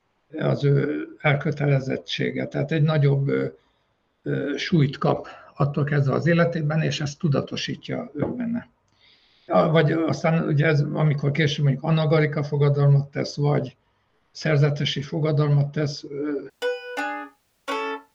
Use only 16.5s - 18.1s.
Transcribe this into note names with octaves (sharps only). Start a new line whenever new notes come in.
B4
D4 G#4
C#4 E4 A4 B4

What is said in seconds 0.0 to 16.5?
az ő elkötelezettsége. Tehát egy nagyobb ö, ö, súlyt kap attól kezdve az életében, és ezt tudatosítja ő benne. Vagy aztán ugye ez, amikor később mondjuk anagarika fogadalmat tesz, vagy szerzetesi fogadalmat tesz,